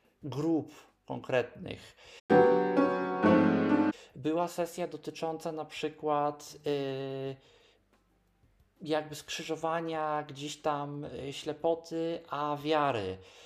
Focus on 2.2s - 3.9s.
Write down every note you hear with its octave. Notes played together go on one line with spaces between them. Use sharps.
D3 F#3 B3 G4
C#4
G#2 F3 A3 C4
D4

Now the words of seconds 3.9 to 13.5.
Była sesja dotycząca na przykład y, jakby skrzyżowania gdzieś tam y, ślepoty, a wiary